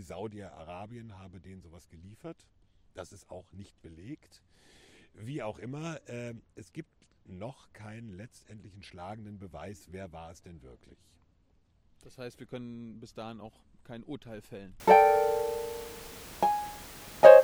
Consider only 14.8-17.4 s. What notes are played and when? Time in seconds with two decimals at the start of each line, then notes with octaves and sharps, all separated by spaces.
14.87 A4 A#4 D5 G5
16.42 G#5
17.23 C5 C#5 D#5 G#5